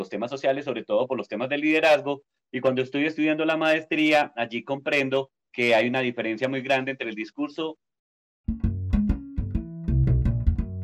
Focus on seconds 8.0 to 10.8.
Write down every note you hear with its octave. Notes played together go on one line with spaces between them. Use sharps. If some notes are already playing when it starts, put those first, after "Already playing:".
C#4
F#2
G#3
C#4
G1
E3
C2
B1
A#1
E2
F#2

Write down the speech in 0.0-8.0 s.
los temas sociales, sobre todo por los temas de liderazgo. Y cuando estoy estudiando la maestría, allí comprendo que hay una diferencia muy grande entre el discurso